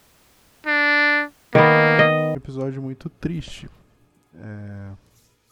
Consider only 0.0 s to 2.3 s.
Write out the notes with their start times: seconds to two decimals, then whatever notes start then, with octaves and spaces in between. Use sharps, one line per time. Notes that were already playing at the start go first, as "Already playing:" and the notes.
0.67 D4
1.55 D#3 A#3 B3
1.99 D#5